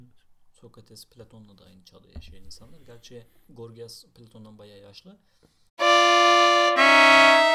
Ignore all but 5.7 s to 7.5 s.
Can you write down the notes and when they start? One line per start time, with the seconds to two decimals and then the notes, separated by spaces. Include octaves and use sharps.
5.81 F4 D5
6.78 C#4 D#4 E5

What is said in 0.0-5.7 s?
Evet. Sokrates, Platon'la da aynı çağda yaşayan insanlar. Gerçi Gorgias Platon'dan bayağı yaşlı.